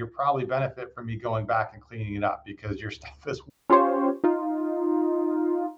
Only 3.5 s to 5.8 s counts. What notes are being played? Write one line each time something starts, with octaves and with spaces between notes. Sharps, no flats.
C#4 F4 G4 C5 C#5
D#4 F4